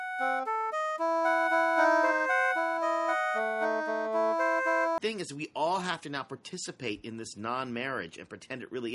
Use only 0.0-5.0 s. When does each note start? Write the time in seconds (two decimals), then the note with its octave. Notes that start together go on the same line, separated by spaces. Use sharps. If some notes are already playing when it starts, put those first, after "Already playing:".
Already playing: F#5
0.20 C4
0.46 A4
0.72 D#5
0.99 E4
1.24 F#5
1.51 E4
1.77 D#4
2.03 C5
2.29 F#5
2.56 E4
2.82 D#5
3.08 F#5
3.35 A3
3.61 D#4
3.87 A3
4.13 E4
4.39 C5
4.66 E4